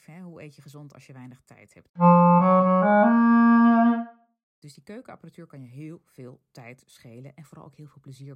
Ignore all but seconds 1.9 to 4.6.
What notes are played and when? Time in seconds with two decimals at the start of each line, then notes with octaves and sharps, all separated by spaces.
1.98 F3
2.40 F#3
2.61 F#3
2.82 G#3
3.03 A#3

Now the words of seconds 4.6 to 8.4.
Dus die keukenapparatuur kan je heel veel tijd schelen en vooral ook heel veel plezier